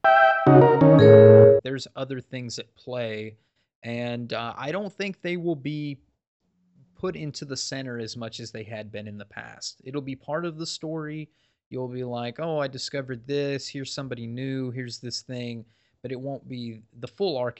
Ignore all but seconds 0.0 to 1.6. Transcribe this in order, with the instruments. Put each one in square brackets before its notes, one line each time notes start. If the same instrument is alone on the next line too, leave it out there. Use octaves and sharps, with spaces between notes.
[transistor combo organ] E5 G5
C#3 D#4 F#4
A#4
D#3 C#4
[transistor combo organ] A2 [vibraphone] G#4 A#4 C#5